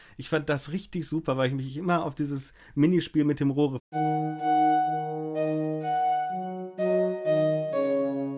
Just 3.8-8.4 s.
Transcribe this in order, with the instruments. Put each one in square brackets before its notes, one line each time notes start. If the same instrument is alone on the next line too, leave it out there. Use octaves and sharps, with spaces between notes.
[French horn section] D#3 [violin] F#5
[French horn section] D#3 [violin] F#5
[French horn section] D#3
[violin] D#5
F#5
[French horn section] F#3
[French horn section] F#3 [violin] D#5
[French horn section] D#3 [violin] D#5
[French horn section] C#3 [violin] C#5